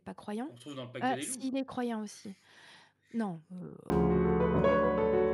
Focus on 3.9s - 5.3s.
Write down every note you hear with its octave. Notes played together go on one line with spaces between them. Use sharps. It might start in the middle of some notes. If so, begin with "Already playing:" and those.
Already playing: D2 C#3 F3
F#4
A4
B4
D2 D3 F#3
C#5
B4
B4
A4
F#4